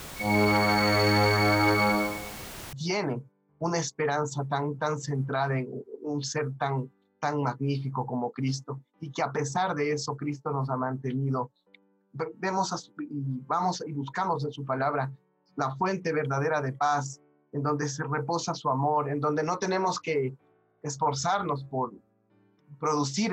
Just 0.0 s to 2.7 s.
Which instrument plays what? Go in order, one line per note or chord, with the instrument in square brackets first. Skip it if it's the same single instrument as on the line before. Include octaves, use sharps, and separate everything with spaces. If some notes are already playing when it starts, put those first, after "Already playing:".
[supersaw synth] G#2 C#7